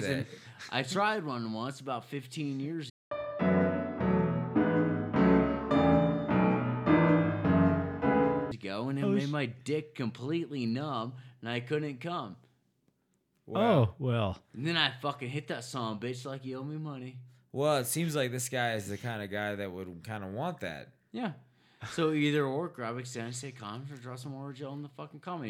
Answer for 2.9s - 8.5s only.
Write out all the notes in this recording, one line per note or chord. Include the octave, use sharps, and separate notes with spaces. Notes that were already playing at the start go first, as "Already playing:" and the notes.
D5
F#2 D3 F#3 B3 E5
E2 B2 F#3 A3
A1 G#2 G#3 B3
C#2 C#3 F#3 A3
E1 D2 C#3 D5
B1 B2 F#3 A3
G#1 G#2 E3 D5
F#1 F#2 C#3
D2 C#3 G#3 B4